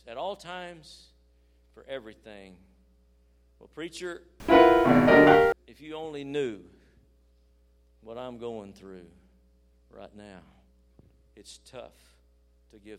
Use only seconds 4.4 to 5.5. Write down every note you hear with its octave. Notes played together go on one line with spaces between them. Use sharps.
E4 F4 A#4 B4 F#5
G#1 B2 D5
D3 F#3 G4 A#4 D5 D#5
G4 A#4 F5 F6 F#6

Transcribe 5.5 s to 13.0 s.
if you only knew what I'm going through right now. It's tough to give